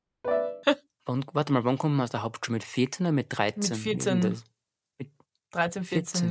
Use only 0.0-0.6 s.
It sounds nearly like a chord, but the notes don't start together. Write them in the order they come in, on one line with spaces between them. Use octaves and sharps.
B4 D5 E5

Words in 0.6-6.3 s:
Wann, warte mal, wann kommt man aus der Hauptschule? Mit 14 oder mit 13? Mit 14. Das- 13, 14, 14.